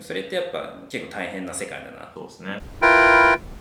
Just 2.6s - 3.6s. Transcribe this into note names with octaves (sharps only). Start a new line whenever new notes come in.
E4 F4 A#4 B4 G5